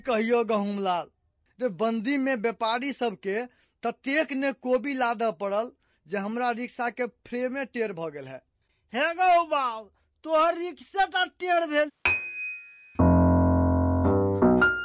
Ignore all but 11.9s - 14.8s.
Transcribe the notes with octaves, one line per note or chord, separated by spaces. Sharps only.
D#7
F1
G2
B1
F6